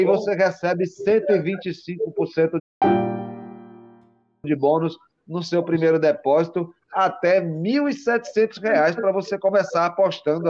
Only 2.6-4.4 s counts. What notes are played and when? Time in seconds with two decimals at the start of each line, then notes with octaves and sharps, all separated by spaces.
2.82 A#2 G3 G5